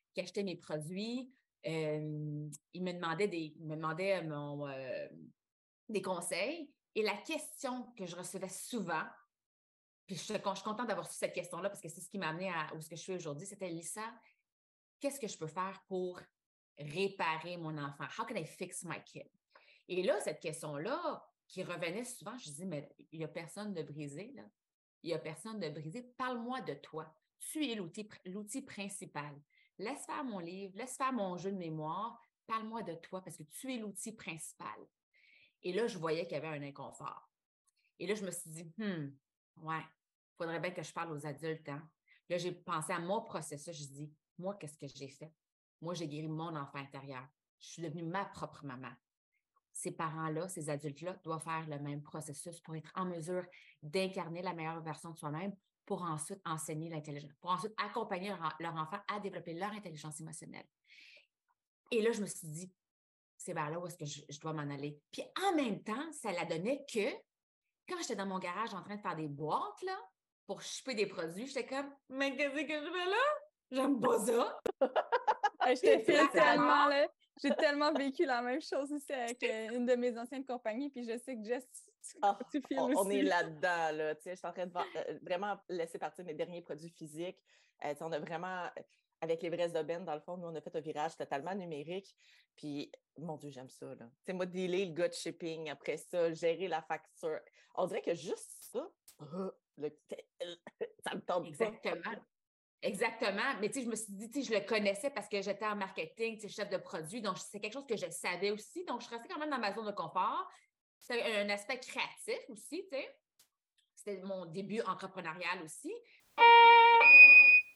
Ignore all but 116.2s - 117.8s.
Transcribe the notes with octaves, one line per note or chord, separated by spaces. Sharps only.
A#4
D#7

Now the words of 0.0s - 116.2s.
qui achetaient mes produits, euh, ils me demandaient des, me demandaient euh, des conseils. Et la question que je recevais souvent, puis je, suis contente d'avoir su cette question-là parce que c'est ce qui m'a amené à où ce que je suis aujourd'hui, c'était Lisa, qu'est-ce que je peux faire pour réparer mon enfant? How can I fix my kid? Et là, cette question-là, qui revenait souvent, je disais, mais il n'y a personne de brisé, là. Il n'y a personne de brisé. Parle-moi de toi. Tu es l'outil principal. Laisse faire mon livre, laisse faire mon jeu de mémoire. Parle-moi de toi parce que tu es l'outil principal. Et là, je voyais qu'il y avait un inconfort. Et là, je me suis dit, hmm, ouais, il faudrait bien que je parle aux adultes. Hein. Là, j'ai pensé à mon processus. Je dis, moi, qu'est-ce que j'ai fait? Moi, j'ai guéri mon enfant intérieur. Je suis devenue ma propre maman ces parents-là, ces adultes-là, doivent faire le même processus pour être en mesure d'incarner la meilleure version de soi-même pour ensuite enseigner l'intelligence, pour ensuite accompagner leur, enfant à développer leur intelligence émotionnelle. Et là, je me suis dit, c'est vers là où est-ce que je, dois m'en aller. Puis en même temps, ça la donnait que quand j'étais dans mon garage en train de faire des boîtes là, pour choper des produits, j'étais comme, mais qu'est-ce que je fais là? J'aime pas ça. je te tellement, là. J'ai tellement vécu la même chose aussi avec euh, une de mes anciennes compagnies, puis je sais que Jess, tu, ah, on, On est là-dedans, là. je suis en train de euh, vraiment laisser partir mes derniers produits physiques. Euh, on a vraiment, avec les vraies aubaines, dans le fond, nous, on a fait un virage totalement numérique. Puis, mon Dieu, j'aime ça, là. Tu moi, dealer le gars de shipping, après ça, gérer la facture. On dirait que juste ça, ça me tente Exactement. Exactement. Mais tu sais, je me suis dit, tu sais, je le connaissais parce que j'étais en marketing, tu sais, chef de produit. Donc, c'est quelque chose que je savais aussi. Donc, je restais quand même dans ma zone de confort. C'était un aspect créatif aussi, tu sais. C'était mon début entrepreneurial aussi.